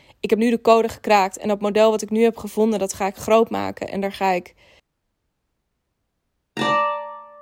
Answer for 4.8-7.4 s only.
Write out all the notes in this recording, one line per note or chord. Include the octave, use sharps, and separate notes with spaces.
D5 A5 A#5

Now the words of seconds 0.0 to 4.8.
ik heb nu de code gekraakt. En dat model wat ik nu heb gevonden, dat ga ik groot maken. En daar ga ik